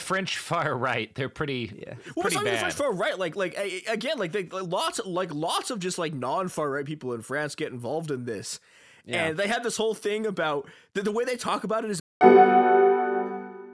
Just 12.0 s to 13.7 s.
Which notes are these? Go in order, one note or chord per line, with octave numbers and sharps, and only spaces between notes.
G3 B3 F#4 A4 F#5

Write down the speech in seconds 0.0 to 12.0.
French far right. They're pretty Yeah. Well, it's pretty not even bad. French far right. Like, like again, like, they, like lots, like lots of just like non far right people in France get involved in this. Yeah. And they had this whole thing about the, the way they talk about it is